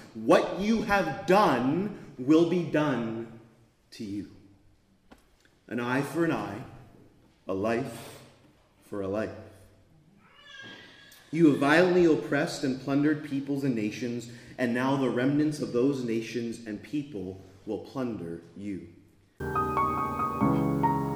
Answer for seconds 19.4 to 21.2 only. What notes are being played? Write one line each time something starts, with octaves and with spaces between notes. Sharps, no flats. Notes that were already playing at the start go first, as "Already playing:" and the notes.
Already playing: E1 D#2 C#3 E3 G6
D#6
C#6
D#6
D#6
C#2 C#3 E3 C#6
A#5